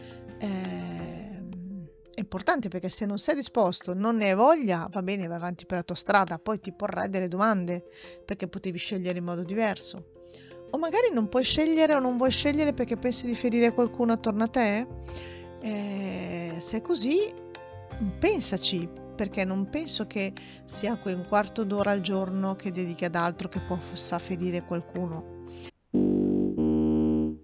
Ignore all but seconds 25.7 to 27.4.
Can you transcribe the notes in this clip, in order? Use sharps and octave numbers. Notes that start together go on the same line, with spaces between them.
G1
D#2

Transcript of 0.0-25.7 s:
eh, è importante perché se non sei disposto, non ne hai voglia, va bene, vai avanti per la tua strada, poi ti porrai delle domande perché potevi scegliere in modo diverso. O magari non puoi scegliere o non vuoi scegliere perché pensi di ferire qualcuno attorno a te? Eh, se è così, pensaci, perché non penso che sia quel quarto d'ora al giorno che dedichi ad altro che possa ferire qualcuno.